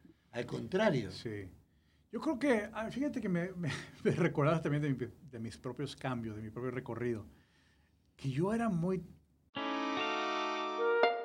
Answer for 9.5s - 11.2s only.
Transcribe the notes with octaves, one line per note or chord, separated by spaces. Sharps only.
A3 C#4 D#4 E4 D6
F#4 A4 F5
A#4
F5